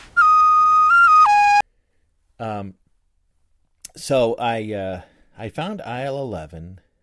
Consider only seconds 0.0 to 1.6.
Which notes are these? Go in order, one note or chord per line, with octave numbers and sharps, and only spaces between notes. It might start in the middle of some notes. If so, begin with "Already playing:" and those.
F6
D#6
F6
D#6
G#5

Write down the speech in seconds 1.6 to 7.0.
um, so I uh, I found aisle eleven,